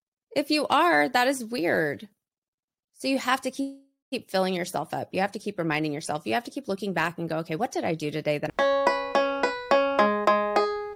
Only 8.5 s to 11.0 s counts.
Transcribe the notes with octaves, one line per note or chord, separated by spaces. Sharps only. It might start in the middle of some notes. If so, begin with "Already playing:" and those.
C#4
B4
C#4
B4
C#4
G#3
G#3
G#4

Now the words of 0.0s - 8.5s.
If you are, that is weird. So you have to keep, keep filling yourself up. You have to keep reminding yourself. You have to keep looking back and go, okay, what did I do today that